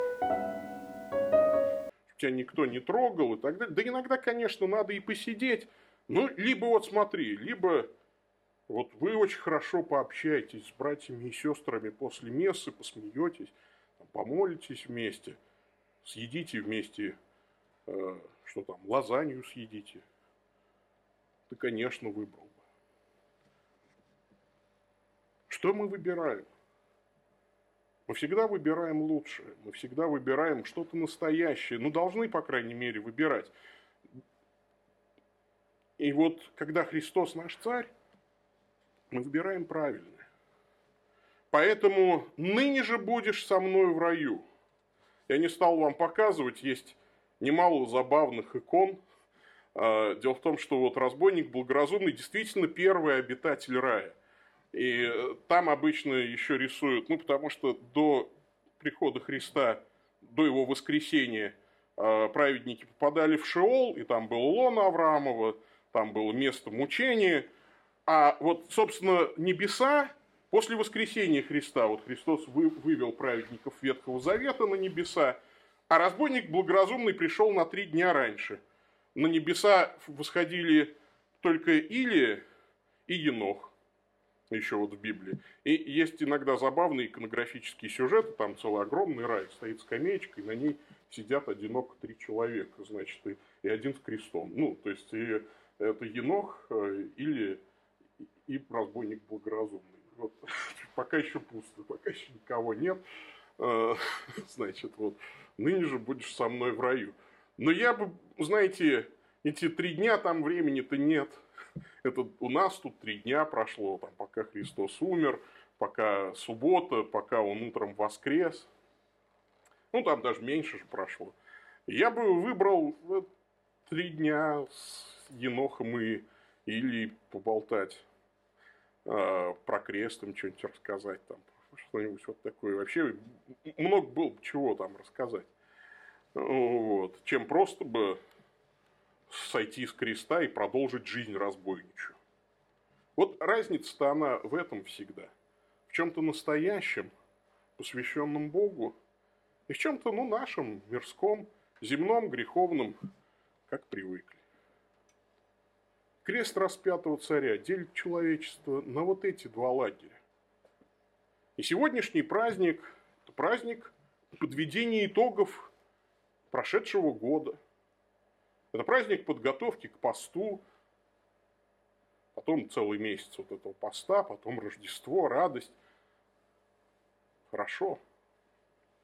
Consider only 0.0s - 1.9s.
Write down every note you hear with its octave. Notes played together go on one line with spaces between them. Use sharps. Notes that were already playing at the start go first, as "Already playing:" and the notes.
Already playing: B4
F#5
E5
C#5
D#5
C#5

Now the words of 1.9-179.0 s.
тебя никто не трогал и так далее. Да иногда, конечно, надо и посидеть. Ну, либо вот смотри, либо вот вы очень хорошо пообщаетесь с братьями и сестрами после мессы, посмеетесь, помолитесь вместе, съедите вместе, э, что там, лазанью съедите. Ты, конечно, выбрал бы. Что мы выбираем? Мы всегда выбираем лучшее, мы всегда выбираем что-то настоящее, ну должны, по крайней мере, выбирать. И вот когда Христос наш царь, мы выбираем правильное. Поэтому ныне же будешь со мной в раю. Я не стал вам показывать, есть немало забавных икон. А, дело в том, что вот разбойник благоразумный действительно первый обитатель рая– и там обычно еще рисуют, ну, потому что до прихода Христа, до его воскресения, э, праведники попадали в Шеол, и там был лона Авраамова, там было место мучения. А вот, собственно, небеса после воскресения Христа, вот Христос вывел праведников Ветхого Завета на небеса, а разбойник благоразумный пришел на три дня раньше. На небеса восходили только Илия и Енох еще вот в Библии. И есть иногда забавные иконографические сюжеты, там целый огромный рай, стоит скамеечка, и на ней сидят одиноко три человека, значит, и, и один с крестом. Ну, то есть, и это Енох э, или и разбойник благоразумный. Вот, пока еще пусто, пока еще никого нет. Э, значит, вот, ныне же будешь со мной в раю. Но я бы, знаете, эти три дня там времени-то нет. Это у нас тут три дня прошло, там, пока Христос умер, пока суббота, пока он утром воскрес. Ну, там даже меньше же прошло. Я бы выбрал три дня с Енохом и или поболтать э, про крест, им что-нибудь рассказать там, что-нибудь вот такое. Вообще много было бы чего там рассказать. Вот. Чем просто бы сойти с креста и продолжить жизнь разбойничью. Вот разница-то она в этом всегда. В чем-то настоящем, посвященном Богу, и в чем-то, ну, нашем, мирском, земном, греховном, как привыкли. Крест распятого царя делит человечество на вот эти два лагеря. И сегодняшний праздник– это праздник подведения итогов прошедшего года– это праздник подготовки к посту, потом целый месяц вот этого поста, потом Рождество, радость. Хорошо.